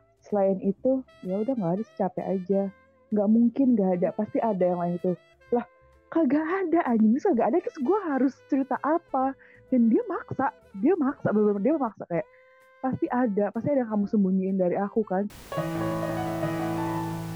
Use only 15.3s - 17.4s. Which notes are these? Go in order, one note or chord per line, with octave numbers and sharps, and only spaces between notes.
C#5
E3 D#5
A2
C#5
A2
D#5
A2
F#5
A2 E5
E3 D#5
A2 F#5
A2 A5
B5
E3 A5
E3